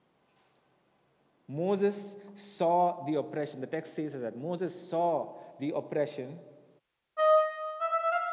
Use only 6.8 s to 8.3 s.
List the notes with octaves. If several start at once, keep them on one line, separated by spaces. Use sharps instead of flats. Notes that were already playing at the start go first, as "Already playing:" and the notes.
D#5
E5
E5
E5
F5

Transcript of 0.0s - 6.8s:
Moses saw the oppression. The text says that Moses saw the oppression.